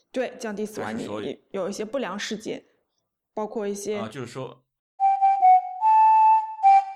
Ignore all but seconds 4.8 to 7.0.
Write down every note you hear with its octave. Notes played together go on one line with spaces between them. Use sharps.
G5
G5
F#5
A5
G5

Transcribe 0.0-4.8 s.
对，降低死亡率。有一些不良事件，包括一些啊，就是说，